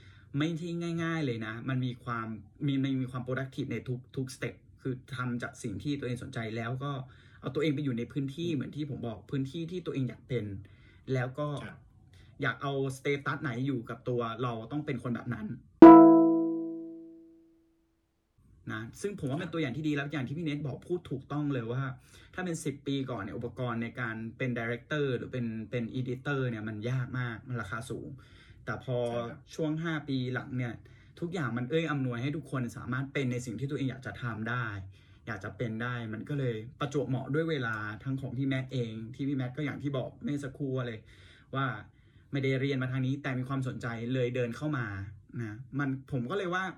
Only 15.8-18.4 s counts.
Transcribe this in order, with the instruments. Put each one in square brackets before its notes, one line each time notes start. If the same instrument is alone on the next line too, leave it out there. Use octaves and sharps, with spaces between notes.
[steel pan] E4 F5